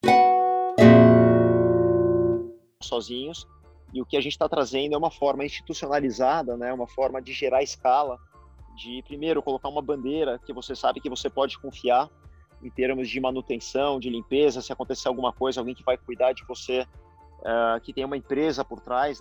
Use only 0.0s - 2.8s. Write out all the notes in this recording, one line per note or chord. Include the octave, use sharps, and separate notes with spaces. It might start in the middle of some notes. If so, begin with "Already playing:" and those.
F#4 B4 F#5
F2 A#2 F#4 G#4 D5 E5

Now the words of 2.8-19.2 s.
sozinhos. E o que a gente está trazendo é uma forma institucionalizada, né? Uma forma de gerar escala, de primeiro colocar uma bandeira que você sabe que você pode confiar em termos de manutenção, de limpeza, se acontecer alguma coisa, alguém que vai cuidar de você, uh, que tem uma empresa por trás,